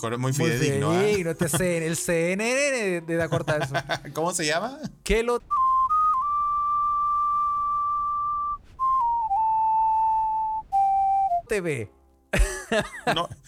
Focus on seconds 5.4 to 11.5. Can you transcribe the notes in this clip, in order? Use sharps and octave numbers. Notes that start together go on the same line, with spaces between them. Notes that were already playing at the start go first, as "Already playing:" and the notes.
D6
C6
D#6
C6
D6
C6
A#5
A5
G5
A5
G5
F5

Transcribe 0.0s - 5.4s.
muy, Muy fidedigno. ¿eh? fidedigno, este CN el CNN de, de da corta eso. ¿Cómo se llama? Kelo